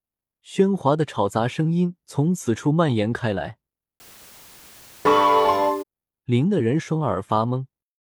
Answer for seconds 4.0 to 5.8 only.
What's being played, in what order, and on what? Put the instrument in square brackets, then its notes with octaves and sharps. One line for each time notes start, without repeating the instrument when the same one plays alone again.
[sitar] G2 [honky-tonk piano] A4 B5 C#6
[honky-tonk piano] A5 C6